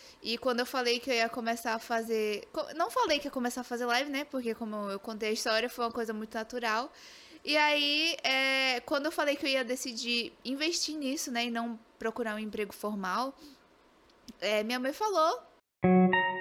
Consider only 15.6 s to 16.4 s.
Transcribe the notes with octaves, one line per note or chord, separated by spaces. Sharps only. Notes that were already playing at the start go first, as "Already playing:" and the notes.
F#3
A#5